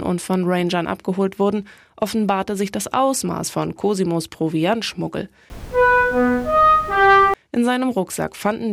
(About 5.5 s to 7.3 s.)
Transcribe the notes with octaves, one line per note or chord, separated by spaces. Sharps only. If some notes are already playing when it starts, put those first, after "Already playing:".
B4
B3
D#5
G4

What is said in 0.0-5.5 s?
und von Rangern abgeholt wurden, offenbarte sich das Ausmaß von Cosimos Proviantschmuggel.